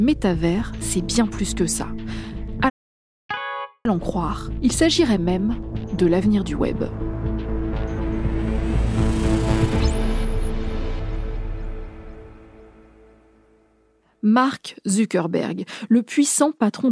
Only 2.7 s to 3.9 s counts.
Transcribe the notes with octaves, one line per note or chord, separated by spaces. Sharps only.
G#4 B4 C#5